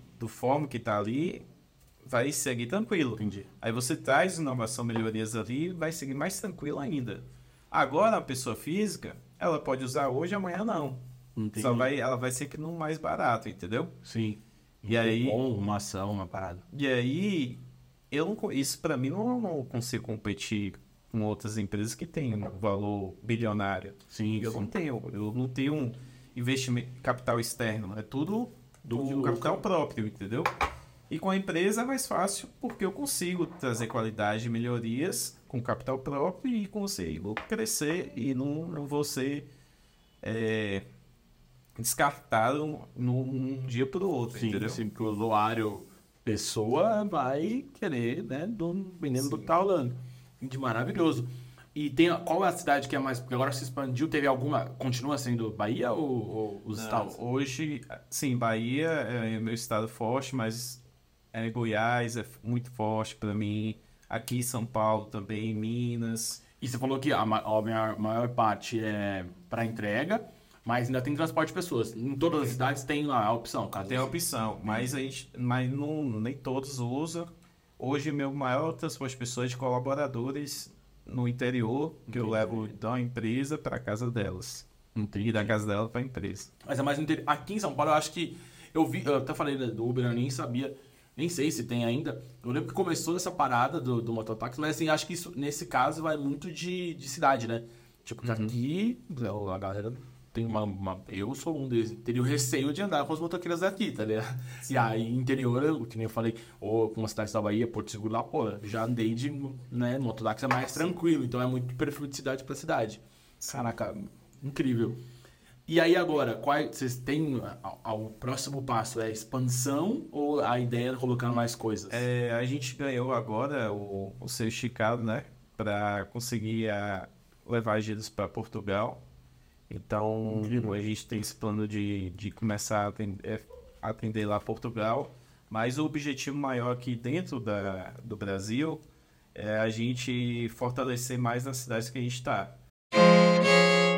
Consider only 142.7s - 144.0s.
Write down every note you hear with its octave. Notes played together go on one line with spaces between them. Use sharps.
F3 G#3 C5
F3 G#4 C#5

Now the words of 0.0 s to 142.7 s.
do forma que está ali, vai seguir tranquilo. Entendi. Aí você traz inovação, melhorias ali, vai seguir mais tranquilo ainda. Agora a pessoa física, ela pode usar hoje, amanhã não. Entendi. Só vai, ela vai ser que no mais barato, entendeu? Sim. E aí, Bom, uma ação, uma parada. e aí, eu não, isso para mim não, não consigo competir com outras empresas que têm um valor bilionário. Sim, Eu sim. não tenho, eu não tenho um investimento capital externo, é tudo do Do capital próprio, entendeu? E com a empresa é mais fácil porque eu consigo trazer qualidade e melhorias com capital próprio e consigo crescer e não, não vou ser é, descartado num, num dia para o outro, Sim, entendeu? sim, porque o usuário pessoa vai querer, né, do veneno do que tá. De maravilhoso. E tem, qual é a cidade que é mais, porque agora se expandiu, teve alguma, continua sendo Bahia ou, ou os Não, estados? hoje, sim, Bahia é meu estado forte, mas é, Goiás é muito forte para mim. Aqui em São Paulo também, Minas. E você falou que a, a maior, maior parte é para entrega, mas ainda tem transporte de pessoas. Em todas as cidades tem a opção, caso Tem a opção, mas, a gente, mas não, nem todos usam. Hoje, meu maior transporte pessoas é de colaboradores no interior, que eu Entendi. levo da empresa para casa delas. Entendi. E da casa dela para a empresa. Mas é mais no interior. Aqui em São Paulo, eu acho que. Eu vi, eu até falei do Uber, eu nem sabia, nem sei se tem ainda. Eu lembro que começou essa parada do, do mototáxi, mas assim, acho que isso, nesse caso, vai muito de, de cidade, né? Tipo, que aqui, a galera tem uma, uma- Eu sou um deles. Teria o receio de andar com os motoqueiros daqui, tá ligado? E aí, interior, eu, que nem eu falei, ou com uma cidade da Bahia, Porto Seguro lá, pô, já andei de. né? Mototáxi é mais tranquilo, então é muito perfil de cidade pra cidade. Caraca, incrível. E aí agora, qual, vocês têm o próximo passo? É expansão ou a ideia é colocar mais coisas? É, a gente ganhou agora o, o seu esticado, né? Para conseguir a, levar giros para Portugal. Então, a gente tem esse plano de, de começar a atender, atender lá Portugal. Mas o objetivo maior aqui dentro da, do Brasil é a gente fortalecer mais nas cidades que a gente está.